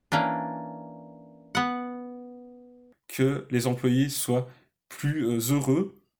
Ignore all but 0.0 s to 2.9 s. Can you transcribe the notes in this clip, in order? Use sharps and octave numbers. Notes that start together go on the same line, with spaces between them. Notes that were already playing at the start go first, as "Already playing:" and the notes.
E3 A#3 C#4 D4
B3 F#5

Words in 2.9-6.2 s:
que les employés soient plus euh, heureux.